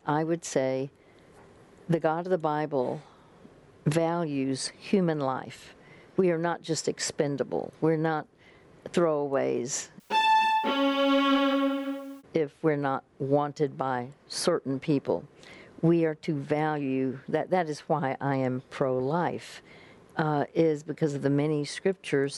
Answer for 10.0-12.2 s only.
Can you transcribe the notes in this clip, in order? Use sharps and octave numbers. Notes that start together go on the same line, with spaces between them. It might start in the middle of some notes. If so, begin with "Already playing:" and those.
A5
C#4